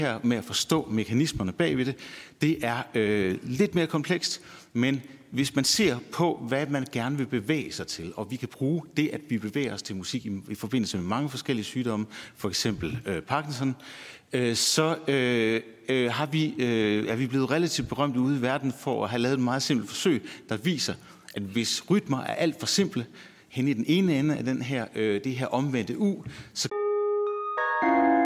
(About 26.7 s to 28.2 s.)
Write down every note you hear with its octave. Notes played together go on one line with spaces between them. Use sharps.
G#4
D#6
B4 D#5 A#5 C#6 G#6 A#6
C#4 E4 F4 F5 F#5 C7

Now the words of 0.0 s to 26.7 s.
her med at forstå mekanismerne bagved det, det er øh, lidt mere komplekst, men hvis man ser på, hvad man gerne vil bevæge sig til, og vi kan bruge det, at vi bevæger os til musik i, i forbindelse med mange forskellige sygdomme, for eksempel øh, Parkinson, øh, så øh, øh, har vi, øh, er vi blevet relativt berømt ude i verden for at have lavet et meget simpelt forsøg, der viser, at hvis rytmer er alt for simple, hen i den ene ende af den her, øh, det her omvendte U, så